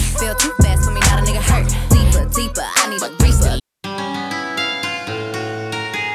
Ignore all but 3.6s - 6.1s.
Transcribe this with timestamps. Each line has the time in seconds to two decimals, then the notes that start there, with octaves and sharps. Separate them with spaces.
3.84 G3
3.98 C#4
4.14 B3
4.31 E4
4.57 F5
4.83 F4
5.07 A2
5.34 F#4
5.72 A#4
5.93 G#4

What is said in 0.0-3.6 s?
Feel too fast for me, not a nigga hurt. Deeper, deeper, I need a reaper.